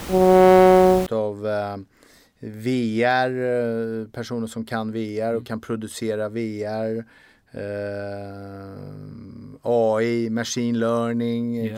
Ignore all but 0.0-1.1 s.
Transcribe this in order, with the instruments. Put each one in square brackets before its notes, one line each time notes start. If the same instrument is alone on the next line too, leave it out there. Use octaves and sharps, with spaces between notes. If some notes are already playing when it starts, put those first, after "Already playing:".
[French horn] F#3